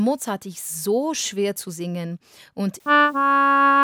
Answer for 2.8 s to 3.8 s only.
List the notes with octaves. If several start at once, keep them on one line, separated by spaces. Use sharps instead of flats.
D4
C#4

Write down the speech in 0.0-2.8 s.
Mozart ist so schwer zu singen. Und